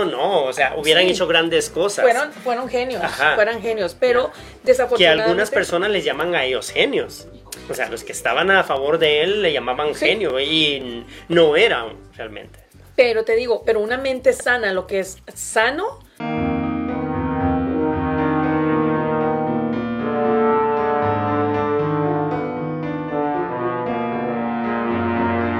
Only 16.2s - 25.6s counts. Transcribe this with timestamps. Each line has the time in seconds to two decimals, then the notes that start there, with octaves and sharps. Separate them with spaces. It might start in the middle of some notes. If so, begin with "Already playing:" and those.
Already playing: D#3 A#3
16.37 F2
16.63 D#4
16.88 D#3 B3
17.14 F2
17.40 F2
17.66 D#3 F#3
17.93 F2
18.18 D4
18.43 B3
18.70 A#2
18.96 A#2
19.21 B3
19.47 A#2
19.73 A#2
19.98 D3 G#3
20.25 A#2
20.51 A#2
20.77 G#3
21.02 G#2
21.27 D4
21.54 D4
21.79 D#3
22.05 F4
22.31 B3
22.57 D#3
22.83 D4
23.08 D3 D4
23.34 F3
23.48 B2
23.61 F3
23.86 B2 A#3
24.12 D3
24.25 A#2
24.38 D3
24.64 G#3
24.90 F#2
25.16 F#2
25.41 D4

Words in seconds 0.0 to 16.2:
no, o sea, hubieran Sí. hecho grandes cosas. Fueron, fueron genios, Ajá. fueron genios, pero que desafortunadamente... algunas personas les llaman a ellos genios. O sea, los que estaban a favor de él le llamaban Sí. genio y no eran realmente. Pero te digo, pero una mente sana, lo que es sano,